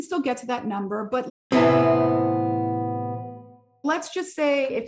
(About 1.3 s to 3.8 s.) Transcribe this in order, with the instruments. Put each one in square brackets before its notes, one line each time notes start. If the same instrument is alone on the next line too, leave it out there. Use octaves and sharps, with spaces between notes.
[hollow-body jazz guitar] A2 C3 E3 B3 C4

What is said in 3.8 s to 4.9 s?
let's just say if